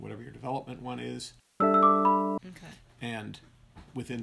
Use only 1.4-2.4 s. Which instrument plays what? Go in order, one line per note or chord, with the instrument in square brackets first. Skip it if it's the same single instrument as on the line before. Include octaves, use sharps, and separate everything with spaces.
[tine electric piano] G3 D4 A4 E5 [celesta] E6
[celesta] E6
D6
B5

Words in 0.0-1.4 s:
whatever your development one is